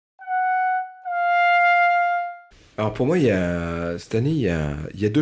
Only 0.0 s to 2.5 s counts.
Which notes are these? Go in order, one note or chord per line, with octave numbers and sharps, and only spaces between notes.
F#5
F5